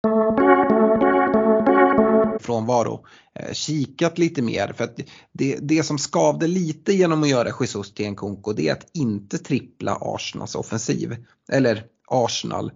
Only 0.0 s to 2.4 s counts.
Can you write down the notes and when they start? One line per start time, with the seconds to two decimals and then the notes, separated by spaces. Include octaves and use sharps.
0.04 A3
0.38 C#4 F#4
0.70 A3
1.01 C#4 F#4
1.34 A3
1.67 C#4 F#4
1.98 A3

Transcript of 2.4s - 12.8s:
frånvaro eh, kikat lite mer. För att det, det som skavde lite genom att göra Jesus till Nkunko det är att inte trippla Arsenals offensiv. Eller Arsenal